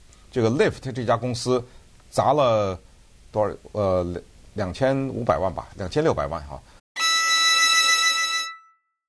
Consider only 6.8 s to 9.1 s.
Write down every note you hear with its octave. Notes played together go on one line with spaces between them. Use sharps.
E6 B6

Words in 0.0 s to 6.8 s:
这个 Lyft 这家公司 砸了多少？呃，两千五百万吧，两千六百万哈。